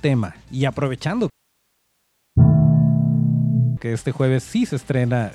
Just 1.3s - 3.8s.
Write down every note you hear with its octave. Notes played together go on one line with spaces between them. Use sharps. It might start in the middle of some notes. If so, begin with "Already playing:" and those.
B2 D#3 A3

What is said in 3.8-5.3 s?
que este jueves sí se estrena